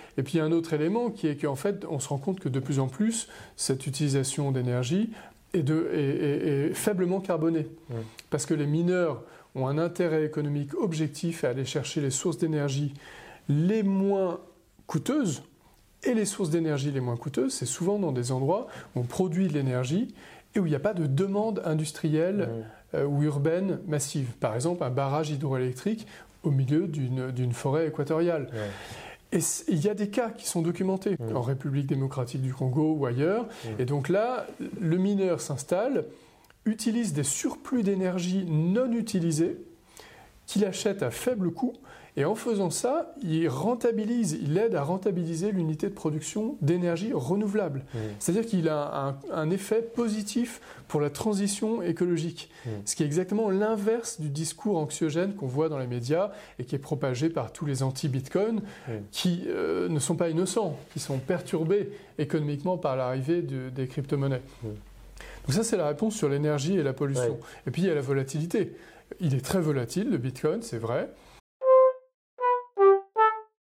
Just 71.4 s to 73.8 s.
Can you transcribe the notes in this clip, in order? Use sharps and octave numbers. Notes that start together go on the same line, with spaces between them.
C5
B4
G4
A4